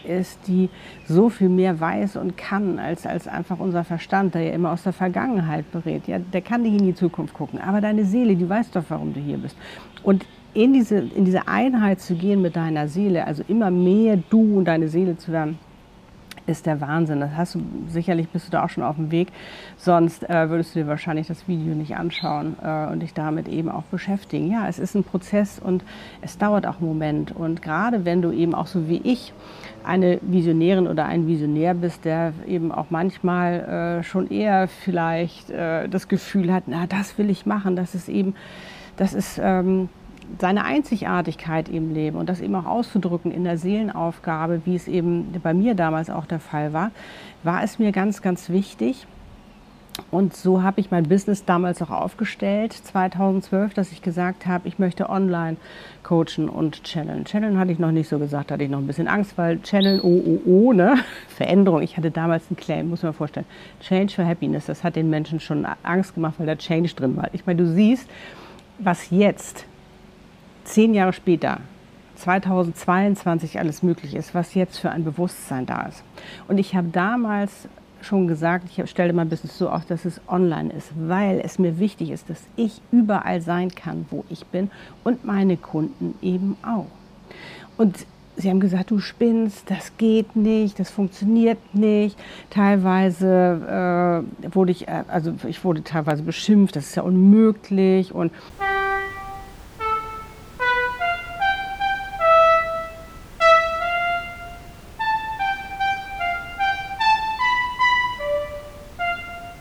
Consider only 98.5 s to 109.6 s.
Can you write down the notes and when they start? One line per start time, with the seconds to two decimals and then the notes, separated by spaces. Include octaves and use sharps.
98.60 G4
99.80 A4
100.60 B4
101.00 F5
101.40 G5
101.80 G5
102.20 E5
103.40 E5
103.81 F5
105.00 A5
105.40 G5
105.80 G5
106.20 F5
106.59 G5
107.00 A5
107.39 B5
107.80 B5
108.19 D5
108.99 F5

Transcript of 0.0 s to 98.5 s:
ist, die so viel mehr weiß und kann, als, als einfach unser Verstand, der ja immer aus der Vergangenheit berät. Ja, der kann nicht in die Zukunft gucken, aber deine Seele, die weiß doch, warum du hier bist. Und in diese, in diese Einheit zu gehen mit deiner Seele, also immer mehr du und deine Seele zu werden, ist der Wahnsinn. Das hast du sicherlich bist du da auch schon auf dem Weg. Sonst äh, würdest du dir wahrscheinlich das Video nicht anschauen äh, und dich damit eben auch beschäftigen. Ja, es ist ein Prozess und es dauert auch einen Moment. Und gerade wenn du eben auch so wie ich eine Visionärin oder ein Visionär bist, der eben auch manchmal äh, schon eher vielleicht äh, das Gefühl hat, na, das will ich machen, das ist eben, das ist ähm, seine Einzigartigkeit im Leben und das eben auch auszudrücken in der Seelenaufgabe, wie es eben bei mir damals auch der Fall war, war es mir ganz, ganz wichtig. Und so habe ich mein Business damals auch aufgestellt, 2012, dass ich gesagt habe, ich möchte online coachen und channeln. Channeln hatte ich noch nicht so gesagt, hatte ich noch ein bisschen Angst, weil channeln, oh, oh, oh, ne? Veränderung. Ich hatte damals einen Claim, muss man vorstellen. Change for Happiness, das hat den Menschen schon Angst gemacht, weil da Change drin war. Ich meine, du siehst, was jetzt zehn Jahre später, 2022 alles möglich ist, was jetzt für ein Bewusstsein da ist. Und ich habe damals schon gesagt, ich stelle mein Business so auf, dass es online ist, weil es mir wichtig ist, dass ich überall sein kann, wo ich bin und meine Kunden eben auch. Und sie haben gesagt, du spinnst, das geht nicht, das funktioniert nicht. Teilweise äh, wurde ich, äh, also ich wurde teilweise beschimpft, das ist ja unmöglich und